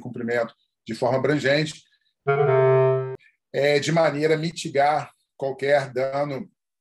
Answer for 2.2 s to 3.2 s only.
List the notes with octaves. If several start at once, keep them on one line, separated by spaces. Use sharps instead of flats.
C#3
D3
C3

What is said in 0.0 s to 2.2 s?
cumprimento de forma abrangente,